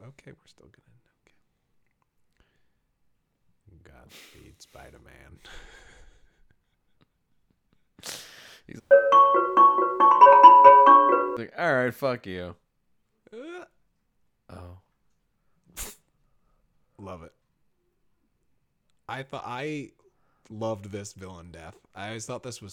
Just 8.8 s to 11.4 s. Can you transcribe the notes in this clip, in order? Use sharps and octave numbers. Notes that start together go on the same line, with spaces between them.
A#4 C#5
D#4 C#6
F#4 B4
D#4 C#6
F#4 B4
D#4 C#6
C6
G#4 B5
C#5
A#5
D#4 B5
G#4 C#5 B5
D4 C#6
F#4 B4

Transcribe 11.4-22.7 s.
like, all right, fuck you. Uh. Oh, Love it. I thought I loved this villain death. I always thought this was